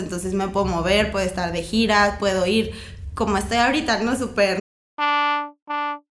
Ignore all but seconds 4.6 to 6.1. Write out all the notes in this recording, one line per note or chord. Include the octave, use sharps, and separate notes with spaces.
D4
D4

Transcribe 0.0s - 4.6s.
entonces me puedo mover, puedo estar de gira, puedo ir como estoy ahorita, ¿no? Súper